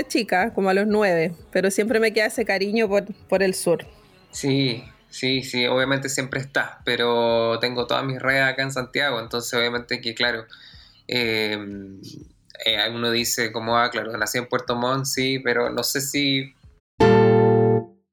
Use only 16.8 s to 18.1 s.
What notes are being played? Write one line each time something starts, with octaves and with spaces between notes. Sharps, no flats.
A#2 G3 F4 A4 A5